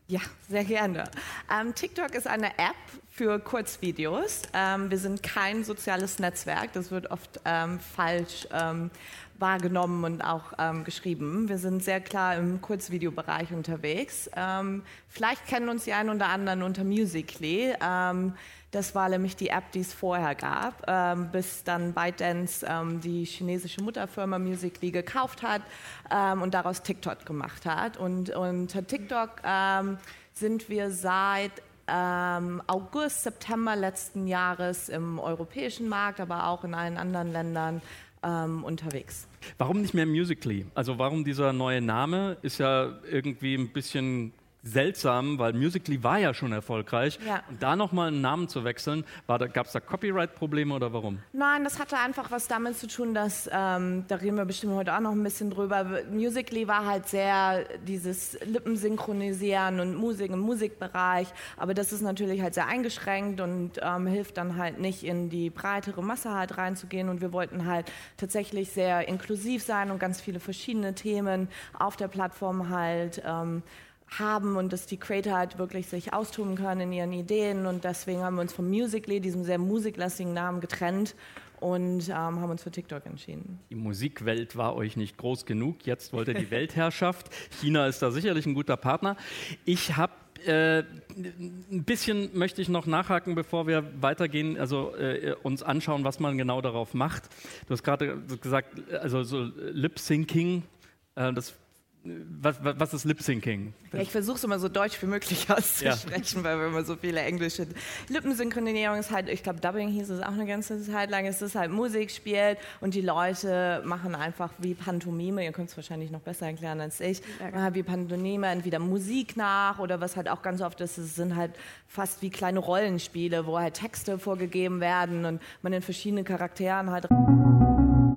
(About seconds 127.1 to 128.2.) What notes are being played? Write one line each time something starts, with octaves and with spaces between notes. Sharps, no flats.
B2 B3
B2 C#4
B2
C2 B3
C2 C#4
B2